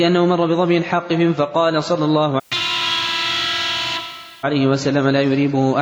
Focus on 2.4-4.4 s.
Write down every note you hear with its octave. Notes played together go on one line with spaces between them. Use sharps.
E4 F4